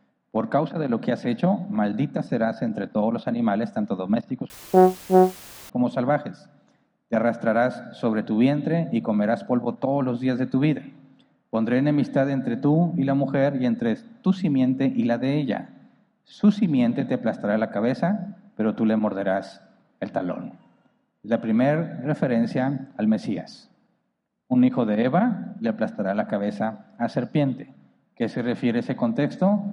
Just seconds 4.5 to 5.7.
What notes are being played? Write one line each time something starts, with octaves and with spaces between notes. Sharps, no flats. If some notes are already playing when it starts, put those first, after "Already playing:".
F#3
F#3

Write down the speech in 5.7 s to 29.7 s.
como salvajes. Te arrastrarás sobre tu vientre y comerás polvo todos los días de tu vida. Pondré enemistad entre tú y la mujer y entre tu simiente y la de ella. Su simiente te aplastará la cabeza, pero tú le morderás el talón. La primera referencia al Mesías. Un hijo de Eva le aplastará la cabeza a serpiente. ¿Qué se refiere a ese contexto?